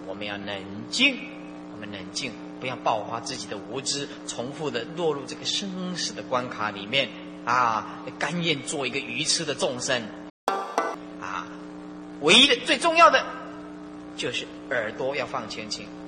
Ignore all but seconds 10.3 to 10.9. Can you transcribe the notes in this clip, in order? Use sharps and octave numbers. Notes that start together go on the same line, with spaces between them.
G3
E3